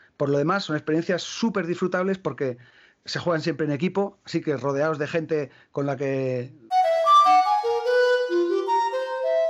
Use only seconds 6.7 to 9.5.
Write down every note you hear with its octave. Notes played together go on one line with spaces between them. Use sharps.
F#5
E5
D6
F#5
G#5
A#4
B4
F4
G4
A#5
C5
E5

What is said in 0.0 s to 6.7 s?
Por lo demás, son experiencias súper disfrutables porque se juegan siempre en equipo, así que rodeados de gente con la que